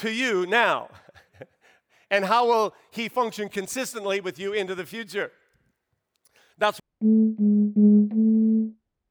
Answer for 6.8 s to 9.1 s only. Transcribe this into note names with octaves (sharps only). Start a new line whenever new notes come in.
A3
G#3
G#3
A3